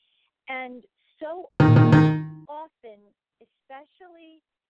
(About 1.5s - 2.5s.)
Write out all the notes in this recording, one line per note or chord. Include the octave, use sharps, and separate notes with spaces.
D#3
A#2
D#3
D#3